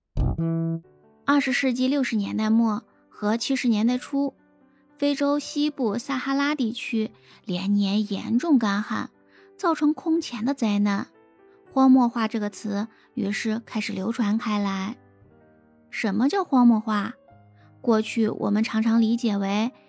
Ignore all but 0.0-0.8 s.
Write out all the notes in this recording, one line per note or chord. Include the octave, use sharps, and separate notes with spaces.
F1 B1
E3